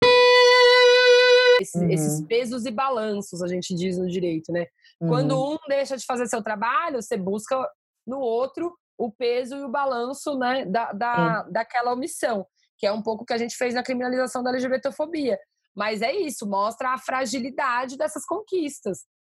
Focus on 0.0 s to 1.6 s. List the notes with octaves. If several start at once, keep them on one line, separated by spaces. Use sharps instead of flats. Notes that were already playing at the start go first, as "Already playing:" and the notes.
B4